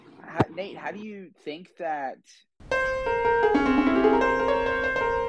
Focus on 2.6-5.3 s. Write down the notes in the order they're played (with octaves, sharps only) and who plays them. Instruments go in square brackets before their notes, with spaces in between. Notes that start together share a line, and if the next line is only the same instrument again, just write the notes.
[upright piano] C5
A#4
A#4
G#4
C#4
C4
C#4
E4
G4
G#4
A#4
C5
A#4
C#5
C5
C5
C5
A#4